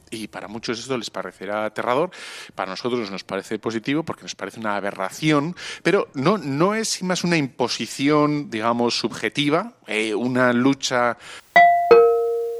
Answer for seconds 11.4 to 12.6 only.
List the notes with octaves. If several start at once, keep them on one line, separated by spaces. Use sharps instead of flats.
F5
A#4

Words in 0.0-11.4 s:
Y para muchos esto les parecerá aterrador, para nosotros nos parece positivo porque nos parece una aberración, pero no, no es más una imposición, digamos, subjetiva, eh, una lucha